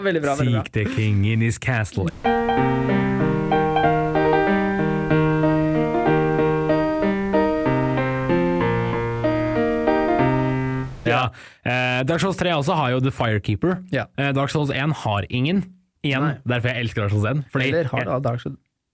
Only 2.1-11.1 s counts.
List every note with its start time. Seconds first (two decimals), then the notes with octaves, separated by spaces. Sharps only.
2.24 A#3 G5
2.49 G5
2.57 C3
2.89 G3
3.20 D#3
3.51 D#3 G5
3.76 G5
3.83 D#3 F5
4.15 D#4 G4
4.25 A#4
4.33 G4
4.47 G3
4.79 D#3
5.10 D#3
5.43 D#4
5.75 A#3
5.94 F4
6.06 D#3 G4
6.38 D#3
6.69 D#4
7.02 G3
7.33 D#4 A#4
7.66 C3
7.97 C4
8.29 F3
8.61 A#2
8.93 A#2
9.24 D#4
9.55 A#3
9.87 D#4 G4
10.08 F4
10.19 C3